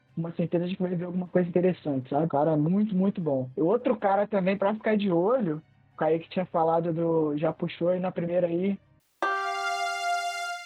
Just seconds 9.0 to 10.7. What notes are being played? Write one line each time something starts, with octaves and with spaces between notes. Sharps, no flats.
G4 F5